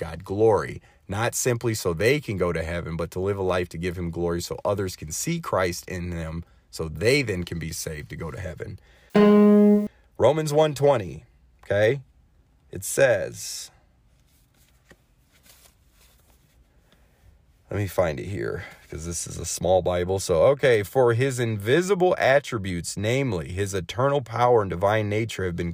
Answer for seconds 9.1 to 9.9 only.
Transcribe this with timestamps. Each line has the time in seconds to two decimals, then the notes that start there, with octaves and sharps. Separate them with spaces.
9.16 G#3